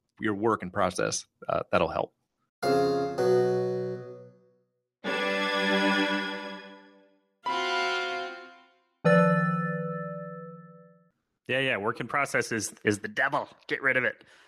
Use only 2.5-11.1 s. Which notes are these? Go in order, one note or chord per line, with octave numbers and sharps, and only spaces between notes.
F2 C#3 F5
B2 F#3
G3 D4 B4 G#6
C4 F4 F#4 F5 B5
D#3 F3 B4 D5 E6 A6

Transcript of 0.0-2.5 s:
your work and process, uh, that'll help.